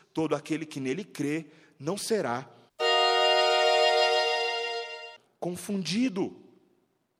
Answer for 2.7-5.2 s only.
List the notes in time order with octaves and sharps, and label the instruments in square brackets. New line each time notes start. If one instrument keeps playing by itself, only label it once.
[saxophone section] F#4 D#5 [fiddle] A#4 F5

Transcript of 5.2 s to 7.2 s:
confundido.